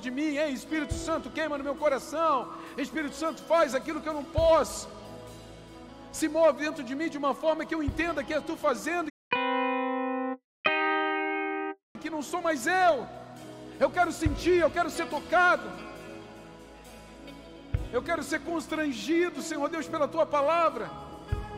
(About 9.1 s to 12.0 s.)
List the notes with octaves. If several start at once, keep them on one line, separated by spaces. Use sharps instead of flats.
C4 B4
D#4 G4 D#5